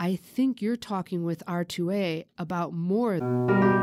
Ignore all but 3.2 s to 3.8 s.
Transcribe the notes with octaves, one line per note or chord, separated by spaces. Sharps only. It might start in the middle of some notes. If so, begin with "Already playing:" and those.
Already playing: B2
G3 A#4
G4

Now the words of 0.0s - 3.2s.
I think you're talking with R2A about more